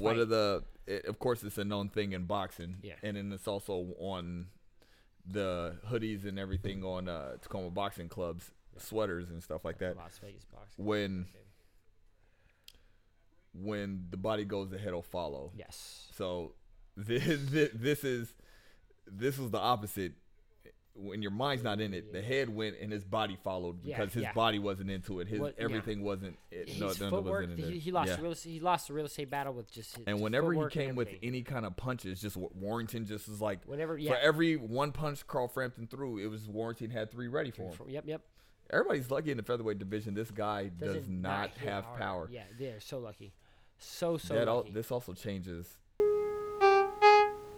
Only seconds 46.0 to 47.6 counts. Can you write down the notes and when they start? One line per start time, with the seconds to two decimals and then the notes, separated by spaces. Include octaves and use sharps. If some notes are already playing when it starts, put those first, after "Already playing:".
Already playing: G#4
46.61 G4
47.02 G#4